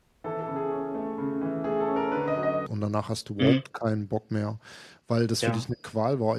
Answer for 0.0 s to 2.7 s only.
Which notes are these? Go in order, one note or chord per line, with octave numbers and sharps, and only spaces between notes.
E3 A4
A4
C#3
G#4
C#4
A3
C#3
E3
A3 G#4
A4
C#4
A#4
D3 B4
D#5
F#3
D#5